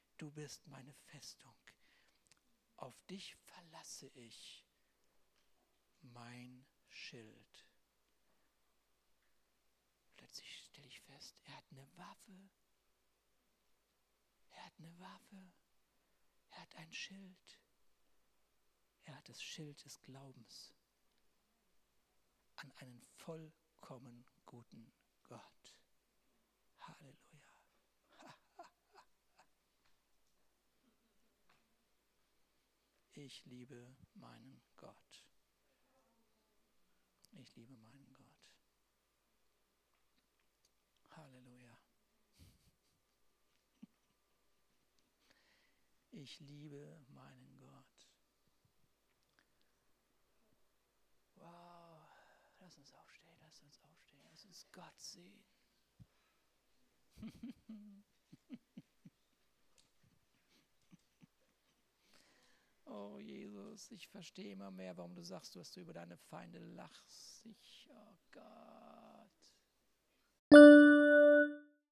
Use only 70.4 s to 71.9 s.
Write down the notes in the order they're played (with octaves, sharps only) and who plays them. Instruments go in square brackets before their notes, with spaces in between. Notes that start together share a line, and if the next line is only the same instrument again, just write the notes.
[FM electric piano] D4 D5 F#6